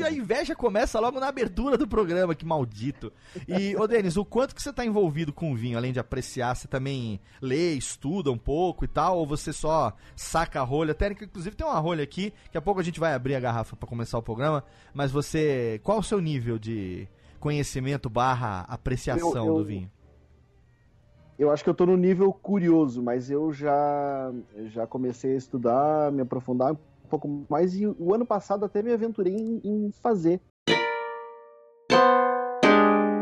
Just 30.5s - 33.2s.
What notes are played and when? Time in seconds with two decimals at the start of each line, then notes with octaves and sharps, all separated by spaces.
30.67 A#4 D5 B5
31.90 B3 C5 A5
32.63 G#3 D4 G4